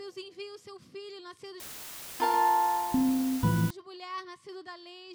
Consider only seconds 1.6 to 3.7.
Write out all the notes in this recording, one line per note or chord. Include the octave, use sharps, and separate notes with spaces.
F4 A#4 A5
C4
A2 E3 F3 B4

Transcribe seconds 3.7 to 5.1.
de mulher, nascido da lei,